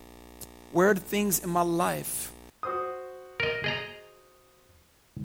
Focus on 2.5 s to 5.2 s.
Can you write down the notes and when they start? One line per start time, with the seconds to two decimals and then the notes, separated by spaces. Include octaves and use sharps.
2.63 F#4 C5 D#6
3.40 A#4 D#5
3.64 G#4 D#5 A#5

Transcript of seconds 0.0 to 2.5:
Where are the things in my life